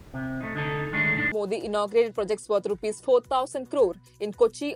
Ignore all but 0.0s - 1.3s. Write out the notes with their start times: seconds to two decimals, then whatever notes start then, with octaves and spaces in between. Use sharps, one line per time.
0.14 C3
0.41 A3 D#4
0.55 D3 D#4 A4
0.93 D3 D#3 G#3 A3 D4 D#4
1.17 C2 A2 D4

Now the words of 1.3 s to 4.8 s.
Modi inaugurated projects worth rupees 4,000 crore in Kochi